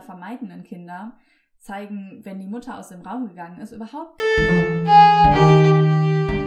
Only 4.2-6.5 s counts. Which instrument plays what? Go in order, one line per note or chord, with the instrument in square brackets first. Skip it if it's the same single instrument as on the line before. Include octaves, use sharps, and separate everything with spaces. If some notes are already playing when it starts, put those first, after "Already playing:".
Already playing: [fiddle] A4
[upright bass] E3
F3
E3
[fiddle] G#4
[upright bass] D3
[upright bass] D#3 [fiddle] G4
[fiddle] G4
[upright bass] D3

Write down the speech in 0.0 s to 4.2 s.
vermeidenden Kinder zeigen, wenn die Mutter aus dem Raum gegangen ist, überhaupt